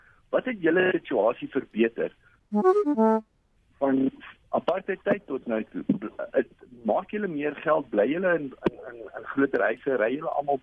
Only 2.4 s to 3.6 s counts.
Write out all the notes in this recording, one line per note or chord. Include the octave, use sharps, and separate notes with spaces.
G#3
F#4
G#4
D4
A3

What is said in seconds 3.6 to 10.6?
van apartheid tyd tot nou toe het, maak julle meer geld bly julle in in in, in groter huise ry julle almal